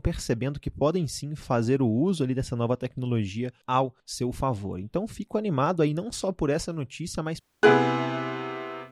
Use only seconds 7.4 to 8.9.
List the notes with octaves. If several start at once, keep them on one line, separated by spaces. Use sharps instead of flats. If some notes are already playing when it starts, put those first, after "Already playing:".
C3 B3 E4 G#4 F#6